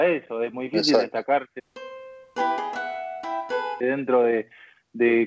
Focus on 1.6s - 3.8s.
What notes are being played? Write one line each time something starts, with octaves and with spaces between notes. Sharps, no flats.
C5
E4 G4 G#4 B4
G#4 D#5
E5 F#5
E4 E5 G5
G#4 A4 B4 G#5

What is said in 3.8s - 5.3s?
dentro de, de